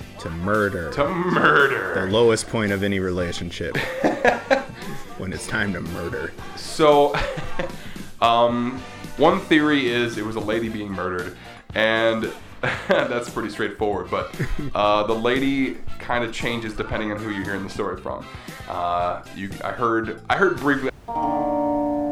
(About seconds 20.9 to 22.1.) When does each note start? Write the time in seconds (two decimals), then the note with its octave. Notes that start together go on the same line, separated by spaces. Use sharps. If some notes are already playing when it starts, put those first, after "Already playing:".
21.08 A#3
21.15 D#3
21.23 D3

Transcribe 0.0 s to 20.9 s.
to murder. to murder. the lowest point of any relationship. when it's time to murder. So, um, one theory is it was a lady being murdered, and that's pretty straightforward. But uh, the lady kind of changes depending on who you're hearing the story from. Uh, you, I heard, I heard briefly.